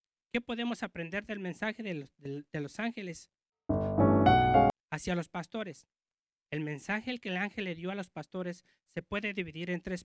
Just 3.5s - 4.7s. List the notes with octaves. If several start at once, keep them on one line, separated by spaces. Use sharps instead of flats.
G1
G2 E3 A3 C#4
B1 F#5
G#3 C#4 F5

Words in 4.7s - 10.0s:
hacia los pastores? El mensaje que el ángel le dio a los pastores se puede dividir en tres